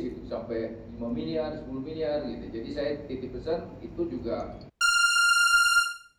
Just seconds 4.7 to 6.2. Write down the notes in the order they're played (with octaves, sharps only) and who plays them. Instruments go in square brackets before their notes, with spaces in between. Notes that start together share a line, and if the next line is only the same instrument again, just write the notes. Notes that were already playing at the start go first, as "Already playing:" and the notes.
[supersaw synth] F6